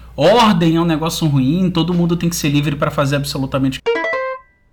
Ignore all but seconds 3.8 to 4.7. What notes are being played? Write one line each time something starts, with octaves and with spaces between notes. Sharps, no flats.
A#4
E4
E5
C5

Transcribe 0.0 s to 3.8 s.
ordem é um negócio ruim, todo mundo tem que ser livre para fazer absolutamente o